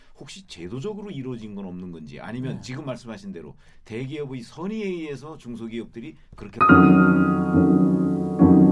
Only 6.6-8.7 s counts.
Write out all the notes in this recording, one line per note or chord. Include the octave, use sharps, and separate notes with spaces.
D#6
F2 D#3 F#3 C#4 F6
F2 D#3 F#3 C#4
F2 D#3 F#3 C#4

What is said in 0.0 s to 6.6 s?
혹시 제도적으로 이루어진 건 없는 건지 아니면 지금 말씀하신 대로 대기업의 선의에 의해서 중소기업들이 그렇게